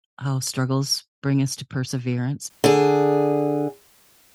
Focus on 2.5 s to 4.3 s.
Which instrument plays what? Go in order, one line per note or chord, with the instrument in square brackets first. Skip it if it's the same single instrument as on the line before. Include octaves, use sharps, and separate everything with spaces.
[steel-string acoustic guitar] D3 G#4